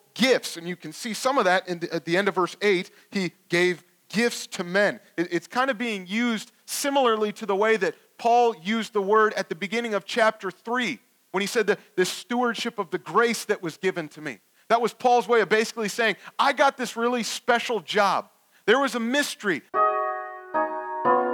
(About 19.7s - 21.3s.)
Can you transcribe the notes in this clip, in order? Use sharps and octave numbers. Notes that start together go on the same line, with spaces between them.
F#4 G#4 D#5
D#4 G#5 C#6
B3 C#4 F4 F5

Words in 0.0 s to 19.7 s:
gifts. And you can see some of that the, at the end of verse 8. He gave gifts to men. It, it's kind of being used similarly to the way that Paul used the word at the beginning of chapter 3 when he said the, the stewardship of the grace that was given to me. That was Paul's way of basically saying, I got this really special job. There was a mystery